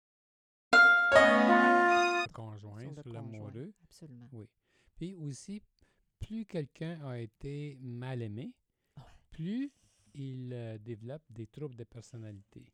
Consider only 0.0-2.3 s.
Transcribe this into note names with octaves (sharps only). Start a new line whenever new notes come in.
F5
A3 B3 C#4 C#5 D#5
F4
D#6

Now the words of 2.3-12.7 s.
Le conjoint, sur, l'amoureux. Absolument. Oui. Puis aussi, plus quelqu'un a été mal aimé, plus il euh, développe des troubles de personnalité.